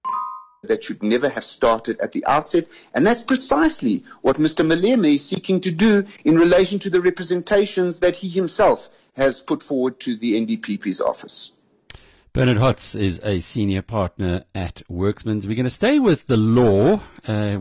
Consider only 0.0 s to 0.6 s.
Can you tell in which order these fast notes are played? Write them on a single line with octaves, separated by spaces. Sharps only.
C6 B5 D#6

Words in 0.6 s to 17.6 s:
that should never have started at the outset. And that's precisely what Mr. Malema is seeking to do in relation to the representations that he himself has put forward to the NDPP's office. Bernard Hotz is a senior partner at Werksmans. We're going to stay with the law uh,